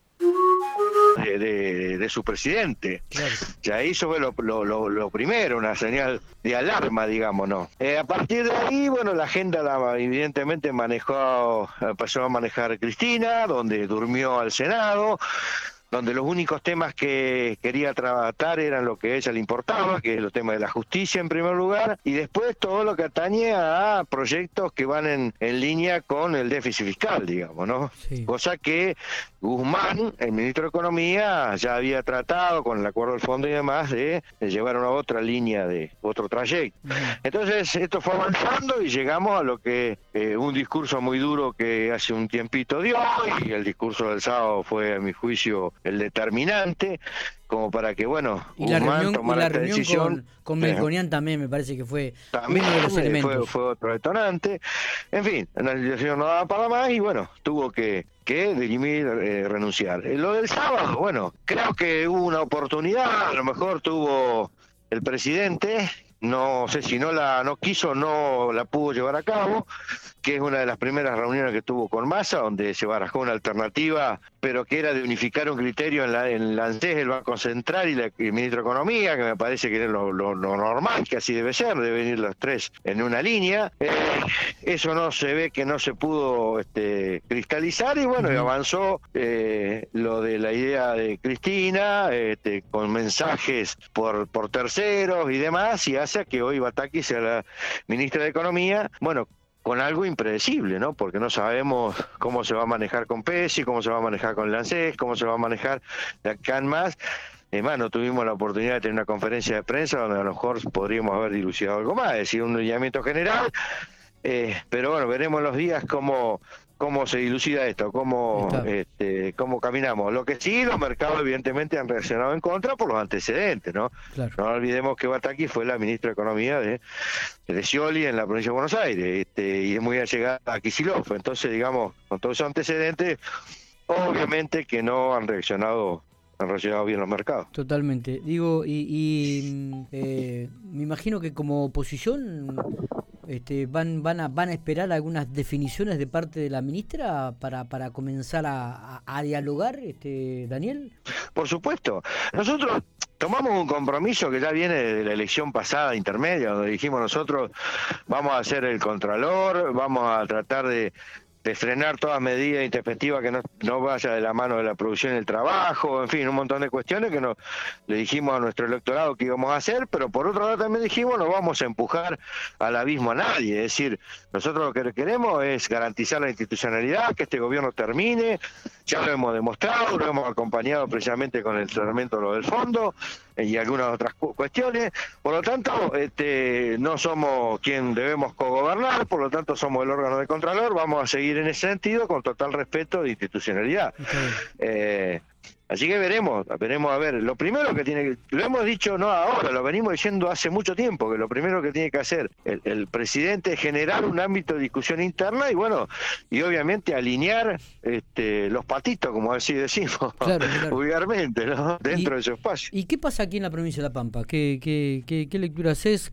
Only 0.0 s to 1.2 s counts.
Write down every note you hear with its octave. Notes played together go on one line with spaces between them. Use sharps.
F4
F#4
G#5
G#4
G#4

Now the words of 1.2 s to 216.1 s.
de, su presidente. Ya hizo lo, lo, primero, una señal de alarma, digamos, ¿no? Eh, a partir de ahí, bueno, la agenda la, evidentemente manejó, empezó a manejar Cristina, donde durmió al Senado, donde los únicos temas que quería tratar eran lo que a ella le importaba, que es los temas de la justicia en primer lugar, y después todo lo que atañe a proyectos que van en, en línea con el déficit fiscal, digamos, ¿no? Cosa que Guzmán, el ministro de Economía, ya había tratado con el acuerdo del fondo y demás de, llevar una otra línea de otro trayecto. Entonces, esto fue avanzando y llegamos a lo que eh, un discurso muy duro que hace un tiempito dio, y el discurso del sábado fue, a mi juicio, el determinante, como para que, bueno, y la reunión, tomara la decisión. Con, con también me parece que fue también uno de los elementos. Fue, otro detonante. En fin, la situación no daba para más y, bueno, tuvo que, que dirimir, eh, renunciar. Eh, lo del sábado, bueno, creo que hubo una oportunidad, a lo mejor tuvo el presidente no sé si no la no quiso no la pudo llevar a cabo que es una de las primeras reuniones que tuvo con Massa donde se barajó una alternativa pero que era de unificar un criterio en la en la ANSES, el Banco Central y, la, el Ministro de Economía que me parece que era lo, normal que así debe ser deben ir los tres en una línea. Eh, eso no se ve que no se pudo este, cristalizar y bueno y avanzó eh, lo de la idea de Cristina este, con mensajes por por terceros y demás y hace que hoy Bataki sea la ministra de Economía, bueno, con algo impredecible, ¿no? Porque no sabemos cómo se va a manejar con PESI, cómo se va a manejar con el cómo se va a manejar de acá en más. Además, no tuvimos la oportunidad de tener una conferencia de prensa donde a lo mejor podríamos haber dilucidado algo más, es decir, un lineamiento general. Eh, pero bueno, veremos los días cómo, cómo se dilucida esto, cómo, este, cómo caminamos. Lo que sí, los mercados evidentemente han reaccionado en contra por los antecedentes, ¿no? No olvidemos que Bataki fue la ministra de Economía de, de Scioli en la provincia de Buenos Aires este, y es muy allegada a Kisilov. Entonces, digamos, con todos esos antecedentes, obviamente que no han reaccionado han reaccionado bien los mercados. Totalmente. Digo, y, eh, me imagino que como oposición este, van, van, a, van a esperar algunas definiciones de parte de la ministra para, para comenzar a, dialogar, este, Daniel. Por supuesto. Nosotros tomamos un compromiso que ya viene de la elección pasada intermedia, donde dijimos nosotros vamos a hacer el contralor, vamos a tratar de, de frenar toda medida intempestiva que no, no, vaya de la mano de la producción y el trabajo, en fin, un montón de cuestiones que no, le dijimos a nuestro electorado que íbamos a hacer, pero por otro lado también dijimos no vamos a empujar al abismo a nadie, es decir, nosotros lo que queremos es garantizar la institucionalidad, que este gobierno termine, ya lo hemos demostrado, lo hemos acompañado precisamente con el tratamiento de lo del fondo, y algunas otras cuestiones. Por lo tanto, este, no somos quien debemos cogobernar, por lo tanto somos el órgano de Contralor, vamos a seguir en ese sentido con total respeto de institucionalidad. Eh, Así que veremos, veremos a ver. Lo primero que tiene que, lo hemos dicho no ahora, lo venimos diciendo hace mucho tiempo, que lo primero que tiene que hacer el, presidente es generar un ámbito de discusión interna y bueno, y obviamente alinear este, los patitos, como así decimos, vulgarmente, ¿no? dentro de su espacio. ¿Y qué pasa aquí en la provincia de La Pampa? ¿Qué, qué, qué, qué lectura haces?